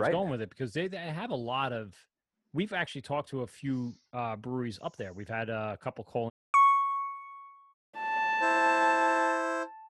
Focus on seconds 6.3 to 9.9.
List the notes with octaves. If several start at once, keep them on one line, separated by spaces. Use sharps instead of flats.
C#6
A5
E4 C5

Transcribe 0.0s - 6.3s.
I was right, going with it because they, they have a lot of. We've actually talked to a few uh, breweries up there. We've had uh, a couple call